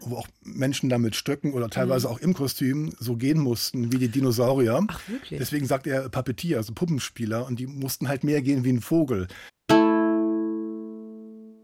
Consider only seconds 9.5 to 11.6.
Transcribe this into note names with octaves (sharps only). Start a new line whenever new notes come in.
A3 E4